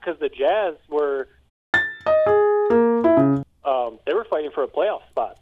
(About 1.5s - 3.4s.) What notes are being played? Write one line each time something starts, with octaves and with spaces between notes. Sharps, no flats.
A6
D#5
G#4
A#3
E4
C#3